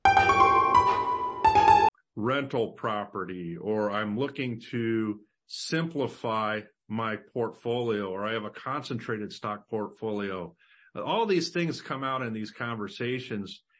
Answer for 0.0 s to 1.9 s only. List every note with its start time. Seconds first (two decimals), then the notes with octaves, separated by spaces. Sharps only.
0.05 G5
0.17 G5
0.29 C#6
0.40 C6
0.75 B5
1.45 A5
1.55 G#5
1.68 A5